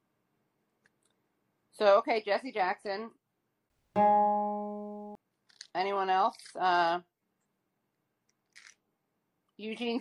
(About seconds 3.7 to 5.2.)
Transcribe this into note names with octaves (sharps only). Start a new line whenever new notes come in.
G#3